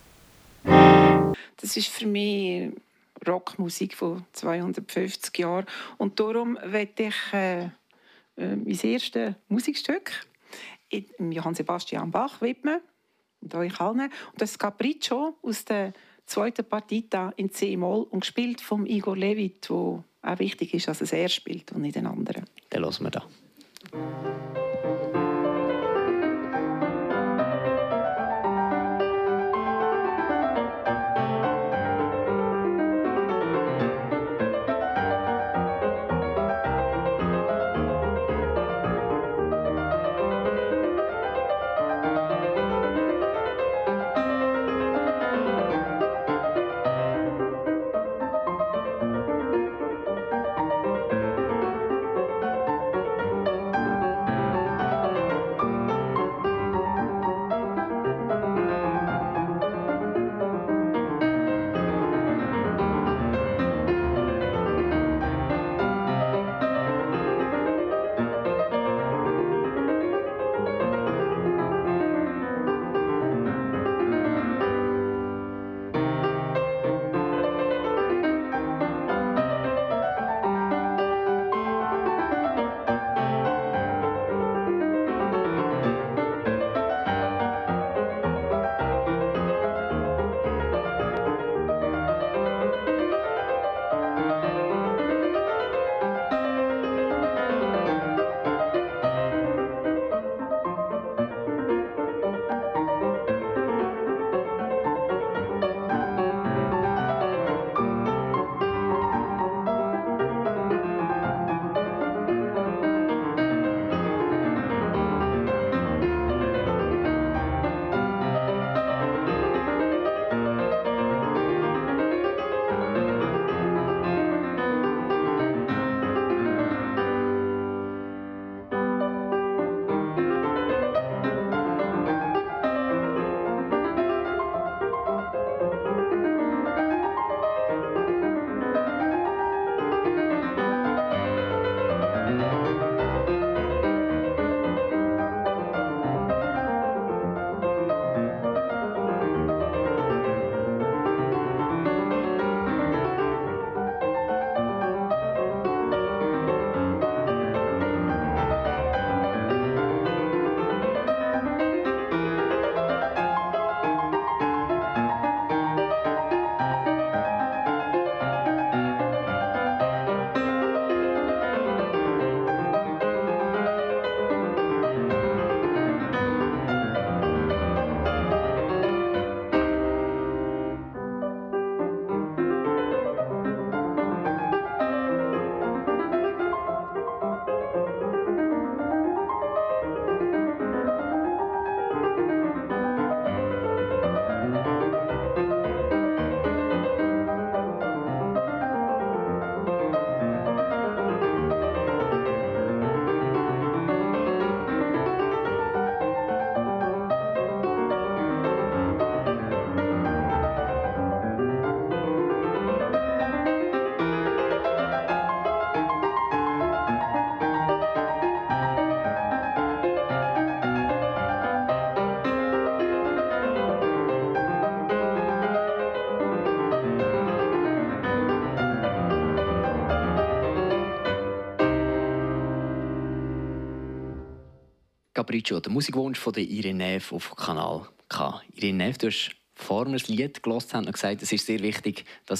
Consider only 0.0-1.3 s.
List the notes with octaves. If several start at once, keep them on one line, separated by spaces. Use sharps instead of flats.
F2 D3 G3 C4 D#4